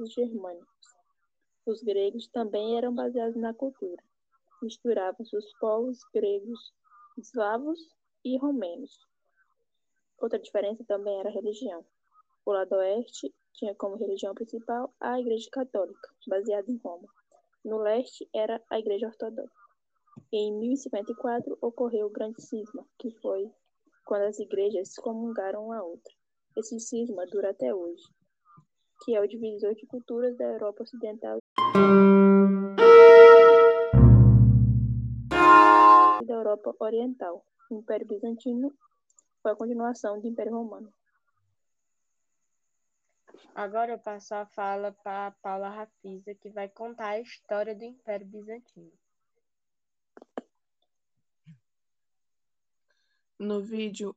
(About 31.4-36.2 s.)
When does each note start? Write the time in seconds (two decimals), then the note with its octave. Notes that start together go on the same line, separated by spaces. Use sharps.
31.58 C6
31.75 G3
32.78 A#4 E5
33.94 C2 A#2
35.31 G#2 F4